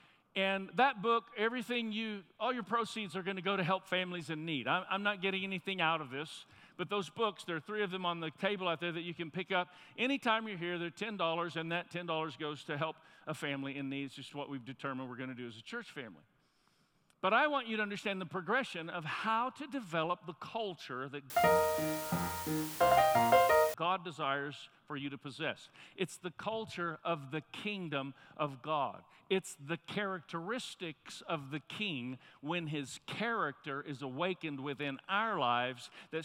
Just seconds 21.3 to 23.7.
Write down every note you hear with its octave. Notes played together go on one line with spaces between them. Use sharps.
F5
F2 A#4 D#5
D#3
F2
D#3
C2 C5 F5
F5
D#5 G5
A#2 F5 A#5
C5 F5
A#4 D#5